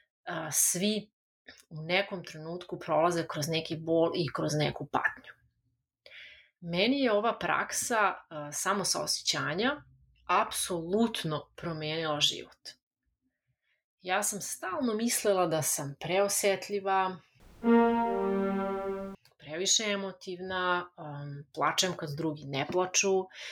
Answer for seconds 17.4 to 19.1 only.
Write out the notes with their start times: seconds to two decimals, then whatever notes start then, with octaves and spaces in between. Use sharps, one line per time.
17.64 A#3
18.05 G3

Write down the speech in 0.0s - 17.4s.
svi u nekom trenutku prolaze kroz neki bol i kroz neku patnju. Meni je ova praksa samo saosećanja apsolutno promijenila život. Ja sam stalno mislila da sam preosetljiva,